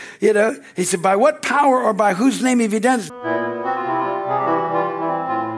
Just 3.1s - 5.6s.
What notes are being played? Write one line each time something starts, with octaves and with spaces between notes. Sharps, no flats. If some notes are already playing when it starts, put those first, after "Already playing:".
Already playing: B3
A#2 E4
B3
C4 F#4
F4
C3 E4
F4
G3
C3 G#4
G4
E3 E4 F#4
G3
F4
E3
E4
C4
A2 F4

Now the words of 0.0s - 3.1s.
you know, he said, by what power or by whose name have you done this?